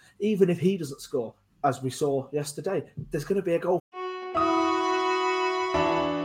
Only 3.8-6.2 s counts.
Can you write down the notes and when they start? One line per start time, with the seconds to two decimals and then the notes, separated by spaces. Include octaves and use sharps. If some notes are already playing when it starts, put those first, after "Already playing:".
3.94 F#4
4.35 E4 F#4 B5 D#6
5.74 E3 D4 E4